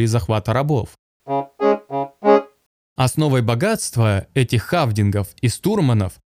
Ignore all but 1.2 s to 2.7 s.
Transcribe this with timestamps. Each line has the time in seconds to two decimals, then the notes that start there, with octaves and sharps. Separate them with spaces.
1.28 C#3
1.60 G#3 C#4 G#4
1.91 C#3
2.23 G#3 C#4 G#4